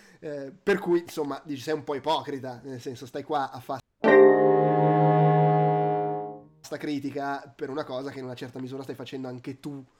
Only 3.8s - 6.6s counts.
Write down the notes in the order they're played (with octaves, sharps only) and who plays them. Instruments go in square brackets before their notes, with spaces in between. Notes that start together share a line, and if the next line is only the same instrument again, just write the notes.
[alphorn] G#2 [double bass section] D#3 [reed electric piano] A3 D4 C5 [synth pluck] G4 A#6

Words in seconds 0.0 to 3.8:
Eh, per cui, insomma, dici, sei un po' ipocrita, nel senso stai qua a fare